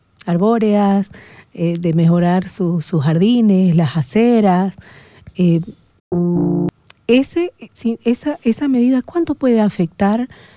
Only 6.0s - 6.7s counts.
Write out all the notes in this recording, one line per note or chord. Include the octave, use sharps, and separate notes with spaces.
F3
D3